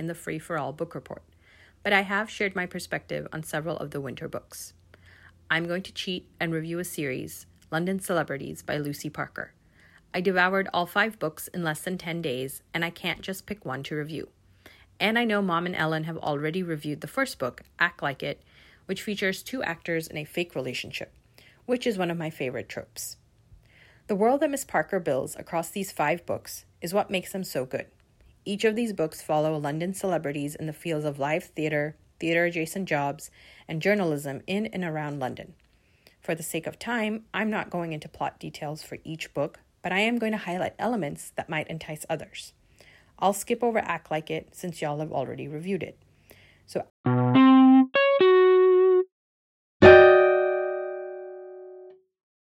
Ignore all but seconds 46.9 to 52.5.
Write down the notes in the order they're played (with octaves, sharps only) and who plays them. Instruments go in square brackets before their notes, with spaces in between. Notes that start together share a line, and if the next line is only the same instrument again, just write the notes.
[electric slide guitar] B2
C4
C#5
F#4
[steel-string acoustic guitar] F#4 D5 D#5 F5 G5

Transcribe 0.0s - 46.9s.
in the Free for All book report. But I have shared my perspective on several of the winter books. I'm going to cheat and review a series, London Celebrities by Lucy Parker. I devoured all five books in less than 10 days, and I can't just pick one to review. And I know Mom and Ellen have already reviewed the first book, Act Like It, which features two actors in a fake relationship, which is one of my favorite tropes. The world that Miss Parker builds across these five books is what makes them so good. Each of these books follow London celebrities in the fields of live theatre, theatre adjacent jobs, and journalism in and around London. For the sake of time, I'm not going into plot details for each book, but I am going to highlight elements that might entice others. I'll skip over Act Like It since y'all have already reviewed it. So,